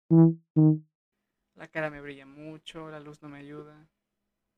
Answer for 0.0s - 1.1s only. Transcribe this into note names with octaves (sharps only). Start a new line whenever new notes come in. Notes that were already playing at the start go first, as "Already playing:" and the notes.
E3
D#3